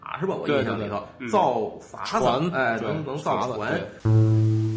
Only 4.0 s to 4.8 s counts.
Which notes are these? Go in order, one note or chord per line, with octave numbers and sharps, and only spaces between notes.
A2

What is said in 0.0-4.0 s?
是吧？我印象里头造筏子，船哎，能能造船对，